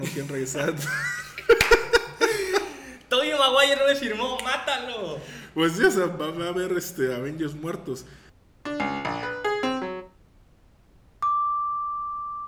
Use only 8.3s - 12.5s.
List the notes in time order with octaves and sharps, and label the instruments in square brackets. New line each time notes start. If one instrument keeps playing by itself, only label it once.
[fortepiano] D4
C#2
A#1
B4
G#4
C4
F#3
[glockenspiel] D6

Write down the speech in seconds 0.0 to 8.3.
quieren regresar. Tobey Maguire no le firmó, mátalo. Pues sí, o sea, va, a haber este, Avengers muertos.